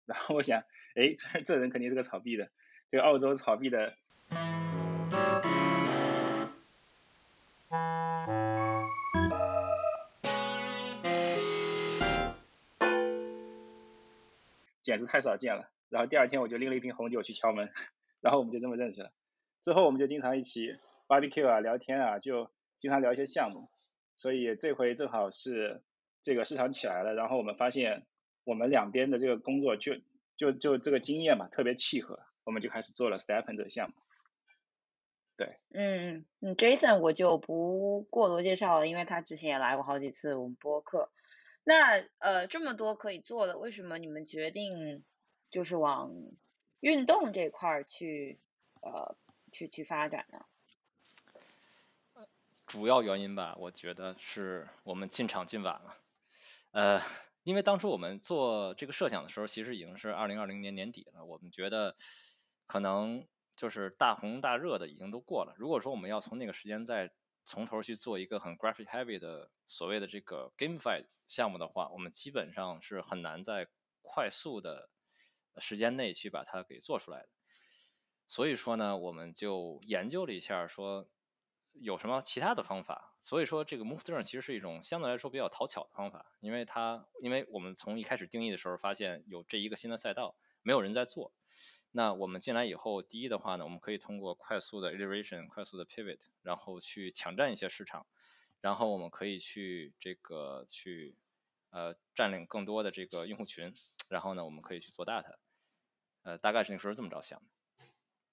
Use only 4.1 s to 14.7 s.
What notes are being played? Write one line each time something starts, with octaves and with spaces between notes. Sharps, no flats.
G#2 E3 E5
F#2
A2 F#3 G3 C#5 E6
C#3 F3 G#3 E4 B5 C#6
B2 A3 C#4 G4
E3
A2
C#6
F2 F#3 E4 G#6
F#2 D#5 E5
B2 G#3 B3 C#5
F3 C4 C#4
E3 F#4 G#4
D#1 C4 G4 D5 F5
A3 F4 B4 G5